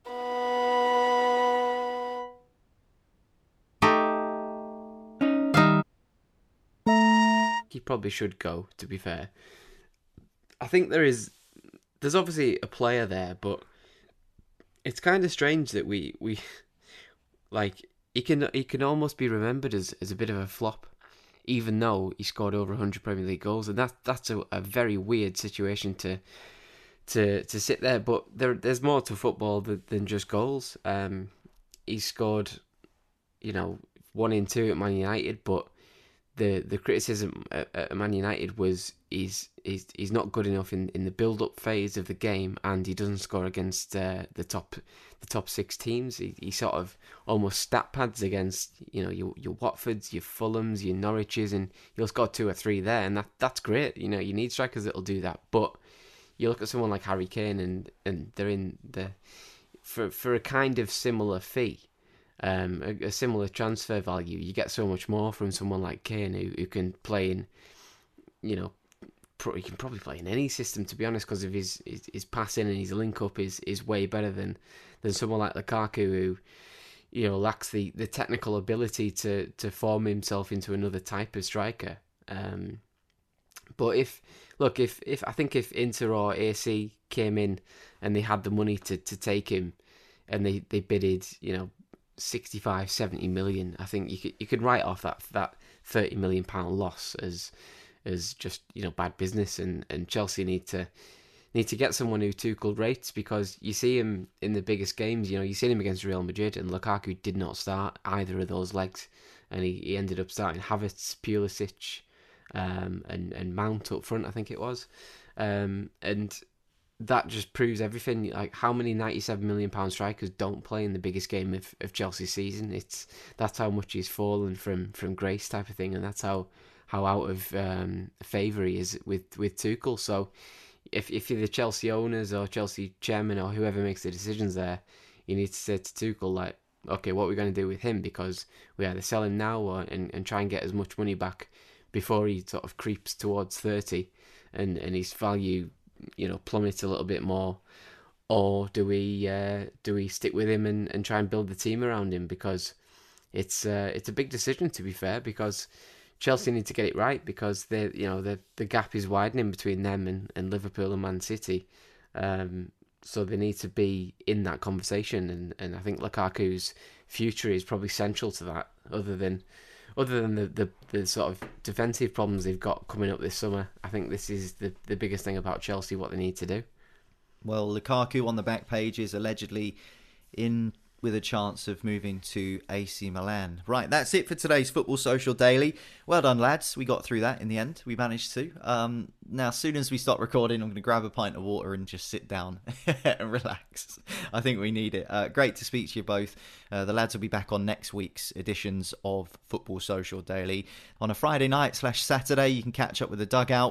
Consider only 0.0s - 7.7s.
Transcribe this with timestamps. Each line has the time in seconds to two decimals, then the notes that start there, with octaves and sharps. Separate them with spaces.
0.11 B3 B5
3.82 A3 D#4 G4
5.21 C#4 D#4
5.54 D#3 G3 D#4 E5 F5
6.87 A3 E5 A#5